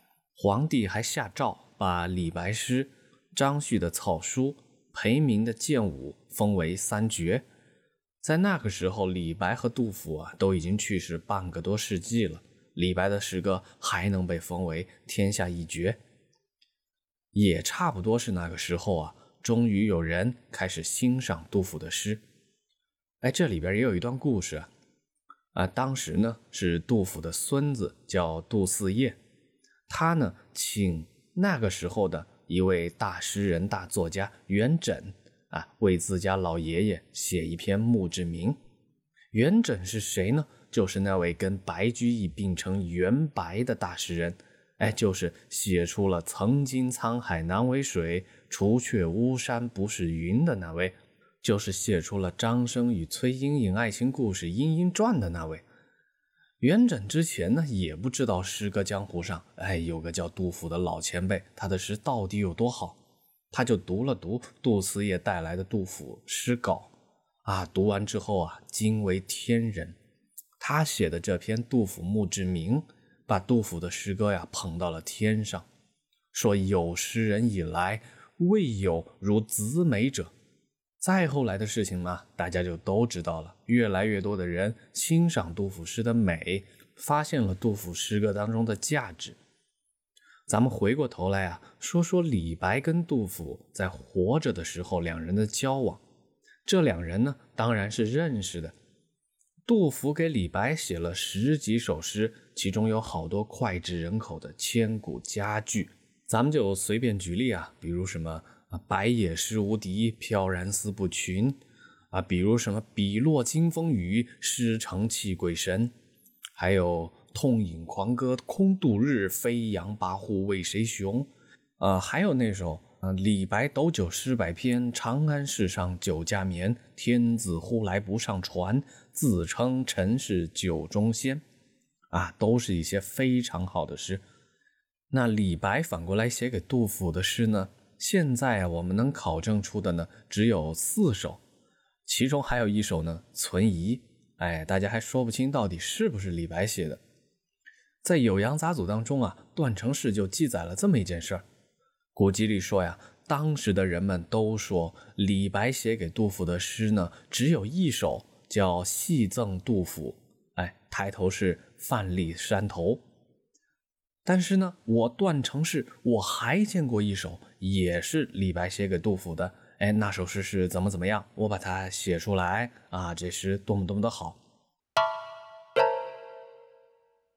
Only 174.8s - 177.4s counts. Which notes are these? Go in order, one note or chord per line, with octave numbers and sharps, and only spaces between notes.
E5 A5 B5 C#6 D6 F6
A#4 C5 C#5 E5 A5 A#5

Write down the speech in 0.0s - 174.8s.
皇帝还下诏把李白诗、张旭的草书、裴明的剑舞封为三绝。在那个时候，李白和杜甫啊都已经去世半个多世纪了，李白的诗歌还能被封为天下一绝。也差不多是那个时候啊，终于有人开始欣赏杜甫的诗。哎，这里边也有一段故事啊。啊，当时呢是杜甫的孙子叫杜四叶，他呢请那个时候的一位大诗人、大作家元稹啊，为自家老爷爷写一篇墓志铭。元稹是谁呢？就是那位跟白居易并称元白的大诗人。哎，就是写出了“曾经沧海难为水，除却巫山不是云”的那位，就是写出了张生与崔莺莺爱情故事《莺莺传》的那位。元稹之前呢，也不知道诗歌江湖上，哎，有个叫杜甫的老前辈，他的诗到底有多好，他就读了读杜四叶带来的杜甫诗稿，啊，读完之后啊，惊为天人。他写的这篇杜甫墓志铭。把杜甫的诗歌呀捧到了天上，说有诗人以来未有如子美者。再后来的事情嘛，大家就都知道了。越来越多的人欣赏杜甫诗的美，发现了杜甫诗歌当中的价值。咱们回过头来啊，说说李白跟杜甫在活着的时候两人的交往。这两人呢，当然是认识的。杜甫给李白写了十几首诗，其中有好多脍炙人口的千古佳句。咱们就随便举例啊，比如什么啊“白也诗无敌，飘然思不群”，啊，比如什么“笔落惊风雨，诗成泣鬼神”，还有“痛饮狂歌空度日，飞扬跋扈为谁雄”，啊，还有那首。啊！李白斗酒诗百篇，长安市上酒家眠。天子呼来不上船，自称臣是酒中仙。啊，都是一些非常好的诗。那李白反过来写给杜甫的诗呢？现在啊，我们能考证出的呢，只有四首，其中还有一首呢存疑。哎，大家还说不清到底是不是李白写的。在《酉阳杂俎》当中啊，段成式就记载了这么一件事儿。古籍里说呀，当时的人们都说李白写给杜甫的诗呢，只有一首叫《戏赠杜甫》。哎，抬头是范蠡山头。但是呢，我段成是我还见过一首，也是李白写给杜甫的。哎，那首诗是怎么怎么样，我把它写出来啊，这诗多么多么的好。